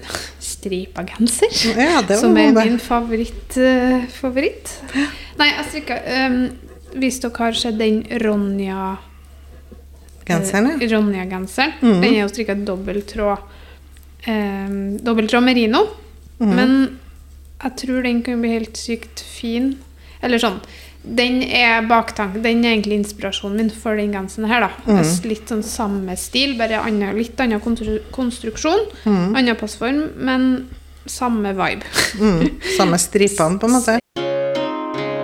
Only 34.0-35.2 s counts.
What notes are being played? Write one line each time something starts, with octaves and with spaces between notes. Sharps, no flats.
C#3 G#3 C#4 F4
C4 D#4
C#3 G#3